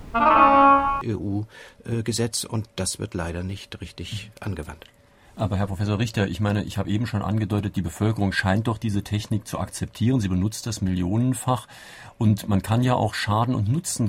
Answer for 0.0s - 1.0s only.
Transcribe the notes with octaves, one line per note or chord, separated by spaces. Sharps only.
A#3
D4
D#4
A3
C#4